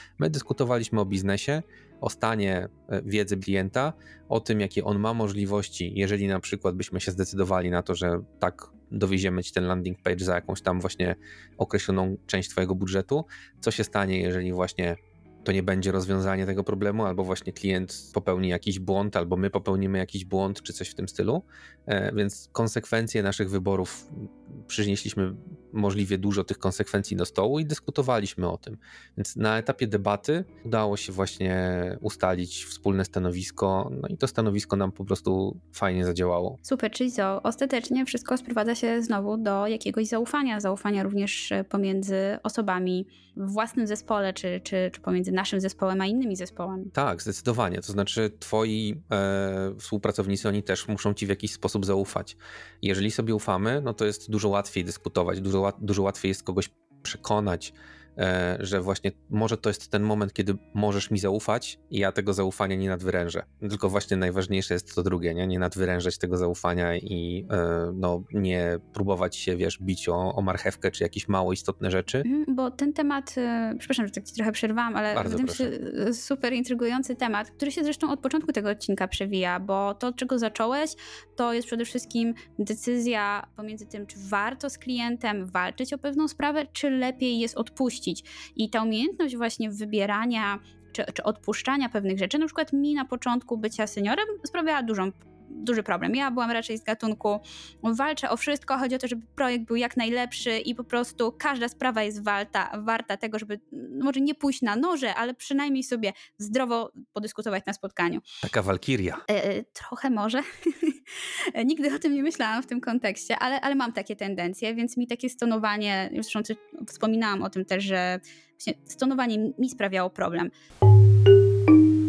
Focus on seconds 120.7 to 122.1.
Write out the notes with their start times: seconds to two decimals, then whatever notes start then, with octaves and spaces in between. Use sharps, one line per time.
120.82 G#2
121.26 G4
121.68 D#4